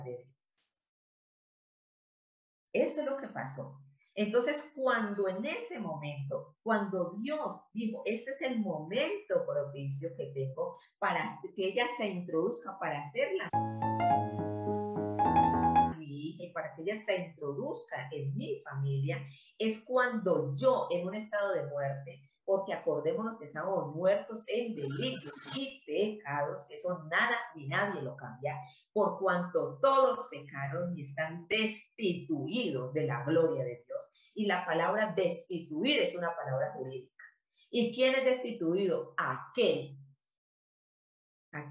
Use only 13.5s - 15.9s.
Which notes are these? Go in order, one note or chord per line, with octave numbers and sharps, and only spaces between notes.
A2 G#5
A2 A5
F5
G#2 G#5
G#2
G#3
G#2
G#5
E2 A5
G#5
A5
E2
G#5
G#5